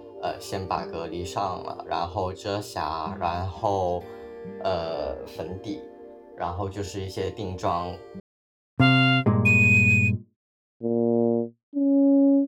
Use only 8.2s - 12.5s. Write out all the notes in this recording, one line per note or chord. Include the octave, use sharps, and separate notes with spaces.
C3 F5
G2 A#2 G#3
D#7
A#2
C#4